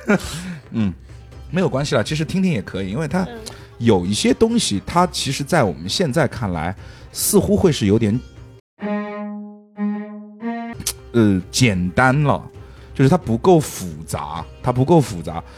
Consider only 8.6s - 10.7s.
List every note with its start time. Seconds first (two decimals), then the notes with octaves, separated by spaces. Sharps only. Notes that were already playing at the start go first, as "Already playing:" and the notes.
8.79 G#3
9.77 G#3
10.42 A#3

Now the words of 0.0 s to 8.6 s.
嗯，没有关系了，其实听听也可以，因为它有一些东西，它其实，在我们现在看来，似乎会是有点。